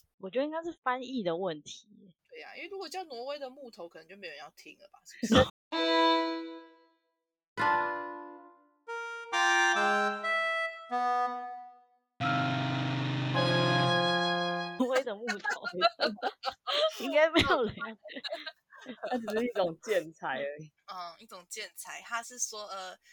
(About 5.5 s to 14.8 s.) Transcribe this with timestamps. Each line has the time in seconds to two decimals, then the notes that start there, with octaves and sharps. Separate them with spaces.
5.72 E4 B4
7.57 D4 F4 B4
8.88 A#4
9.33 F4 G5 A#5 C6 D6
9.76 G#3 G5 E6
10.24 E5
10.91 B3
12.21 C3 D#3 F5 E6 F6
13.34 F3 C5 C#5 G#5 C6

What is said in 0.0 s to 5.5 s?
我觉得应该是翻译的问题。对呀、因为如果叫挪威的木头，可能就没有人要听了吧？是不是？